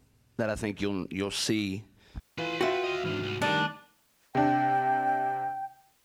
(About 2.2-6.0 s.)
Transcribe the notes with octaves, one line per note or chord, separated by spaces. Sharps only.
E3 F4 B4 C6
F4 F#4 E5 G5
D#5 F5
G#2 E3 D4 F6
C2
D#3 G3 A3 D4 D#4
C3 D4 G5